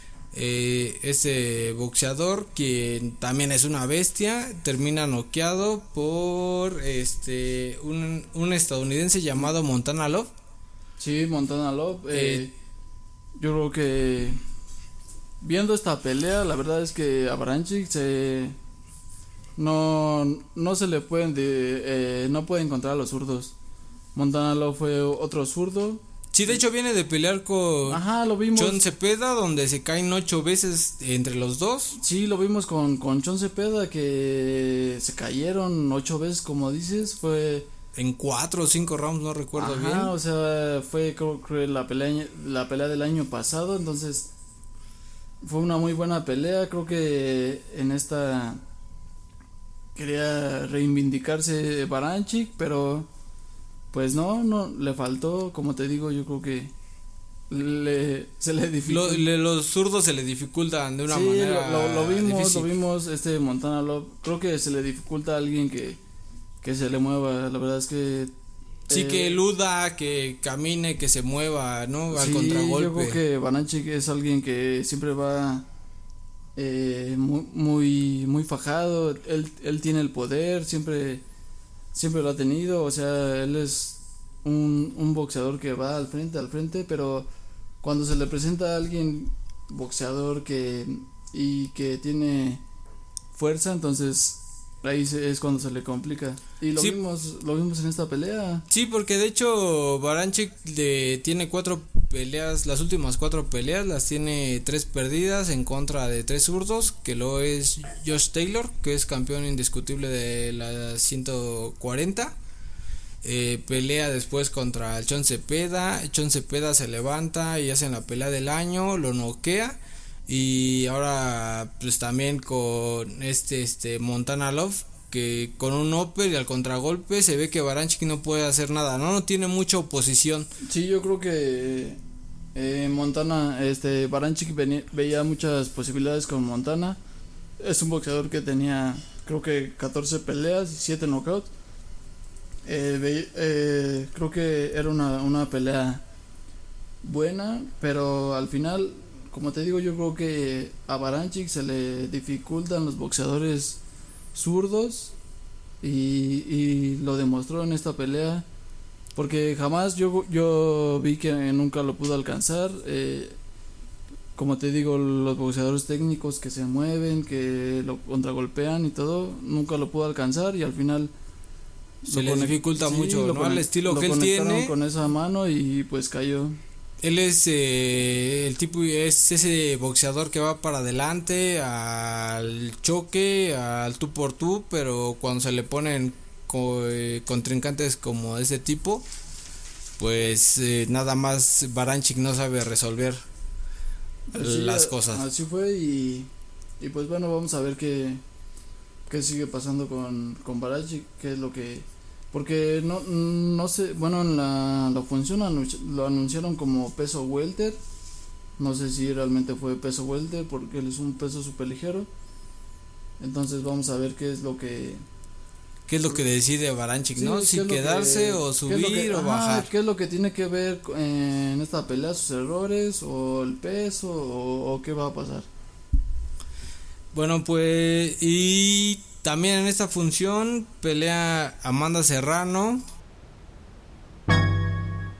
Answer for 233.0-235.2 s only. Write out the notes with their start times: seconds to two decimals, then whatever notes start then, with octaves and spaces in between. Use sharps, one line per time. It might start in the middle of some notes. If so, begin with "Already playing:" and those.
234.28 G1 G2 E3 C#6 G#6 A#6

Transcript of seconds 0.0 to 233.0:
eh, ese boxeador quien también es una bestia termina noqueado por este un, un estadounidense llamado Montana Love. Sí Montana Love eh, yo creo que viendo esta pelea la verdad es que a se no no se le pueden de, eh, no puede encontrar a los zurdos. Montana Love fue otro zurdo Sí, de hecho viene de pelear con Ajá, lo vimos. John Cepeda, donde se caen ocho veces entre los dos. Sí, lo vimos con, con John Cepeda, que se cayeron ocho veces, como dices, fue... En cuatro o cinco rounds, no recuerdo Ajá, bien. o sea, fue creo, creo, la, pelea, la pelea del año pasado, entonces fue una muy buena pelea, creo que en esta quería reivindicarse Baranchik, pero pues no, no, le faltó, como te digo, yo creo que le, se le dificulta. Lo, le, los zurdos se le dificultan de una sí, manera. Lo, lo, vimos, difícil. lo vimos, este Montana Love. Creo que se le dificulta a alguien que, que se le mueva. La verdad es que. Sí, eh, que eluda, que camine, que se mueva, ¿no? Al sí, contragolpe. Yo creo que Banachik es alguien que siempre va eh, muy, muy, muy fajado. Él, él tiene el poder, siempre siempre lo ha tenido, o sea, él es un, un boxeador que va al frente, al frente, pero cuando se le presenta a alguien boxeador que y que tiene fuerza, entonces ahí es cuando se le complica. Y lo vimos lo vimos en esta pelea. Sí, porque de hecho Baranchik le tiene cuatro peleas, las últimas cuatro peleas las tiene tres perdidas en contra de tres zurdos, que lo es Josh Taylor, que es campeón indiscutible de la 140. Eh, pelea después contra el Chon Cepeda, Chon Cepeda se levanta y hacen la pelea del año, lo noquea y ahora pues también con este este Montana Love que con un upper y al contragolpe se ve que Baranchik no puede hacer nada, no, no tiene mucha oposición. Sí, yo creo que eh, Montana, este Baranchik veía muchas posibilidades con Montana. Es un boxeador que tenía creo que 14 peleas y 7 knockouts. Eh, eh, creo que era una, una pelea buena, pero al final, como te digo, yo creo que a Baranchik se le dificultan los boxeadores zurdos y, y lo demostró en esta pelea porque jamás yo, yo vi que nunca lo pudo alcanzar. Eh, como te digo, los boxeadores técnicos que se mueven, que lo contragolpean y todo, nunca lo pudo alcanzar y al final se le dificulta mucho, ¿no? Al estilo que él tiene. con esa mano y pues cayó. Él es eh, el tipo, es ese boxeador que va para adelante al choque, al tú por tú, pero cuando se le ponen eh, contrincantes como ese tipo, pues eh, nada más Baranchik no sabe resolver las cosas. Así fue y, y pues bueno, vamos a ver qué, qué sigue pasando con, con Baranchik, qué es lo que porque no, no sé, bueno, en la, la función lo anunciaron como peso welter. No sé si realmente fue peso welter porque él es un peso super ligero. Entonces vamos a ver qué es lo que... ¿Qué es lo que decide Baranchik, no? Si quedarse o subir o bajar. ¿Qué es lo que tiene que ver en esta pelea? ¿Sus errores o el peso o, o qué va a pasar? Bueno, pues y también en esta función pelea Amanda Serrano,